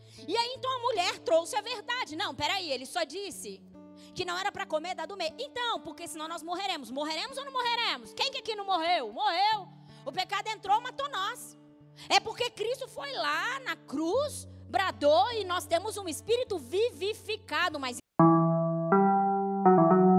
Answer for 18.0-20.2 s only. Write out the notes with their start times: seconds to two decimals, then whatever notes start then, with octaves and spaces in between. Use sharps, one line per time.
18.19 E3
18.92 G3
19.65 F#3
19.78 E3
19.91 F#3